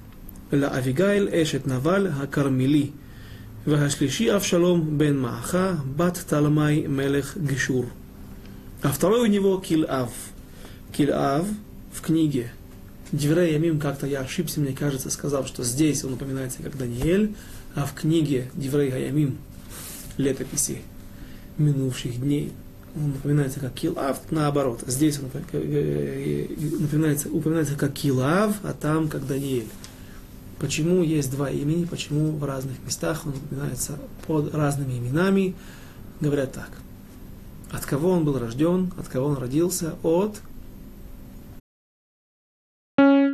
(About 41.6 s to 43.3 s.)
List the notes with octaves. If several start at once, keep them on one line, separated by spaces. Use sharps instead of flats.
C#4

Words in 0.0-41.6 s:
Ла Авигайль Эшет Наваль Хакармили. Вахашлиши Авшалом бен Мааха бат Талмай Мелех Гишур. А второй у него Кил Ав. Кил Ав в книге Дивре Ямим как-то я ошибся, мне кажется, сказал, что здесь он упоминается как Даниэль, а в книге Дивре Ямим летописи минувших дней– он упоминается как Килав, наоборот. Здесь он упоминается, упоминается как Килав, а там как Даниэль. Почему есть два имени, почему в разных местах он упоминается под разными именами, говорят так. От кого он был рожден, от кого он родился? От